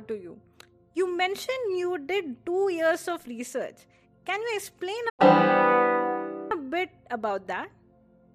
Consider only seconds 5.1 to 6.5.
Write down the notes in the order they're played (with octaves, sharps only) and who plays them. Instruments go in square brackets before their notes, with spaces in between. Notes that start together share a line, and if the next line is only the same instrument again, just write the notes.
[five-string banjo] E3 G3 D4 G4 C5 [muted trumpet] B3